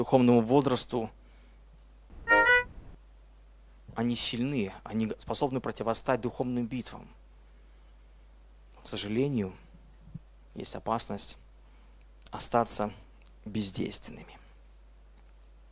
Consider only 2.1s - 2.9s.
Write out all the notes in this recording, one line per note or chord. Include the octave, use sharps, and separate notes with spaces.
G#2 A#4
B4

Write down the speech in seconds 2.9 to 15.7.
они сильны, они способны противостать духовным битвам. К сожалению, есть опасность остаться бездейственными.